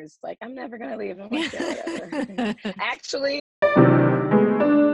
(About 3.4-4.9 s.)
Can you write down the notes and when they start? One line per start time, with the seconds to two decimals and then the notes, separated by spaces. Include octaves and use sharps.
3.62 D5
3.76 C3 D#3 E3 F#3 D4
4.31 G#3 A3 B3
4.60 D4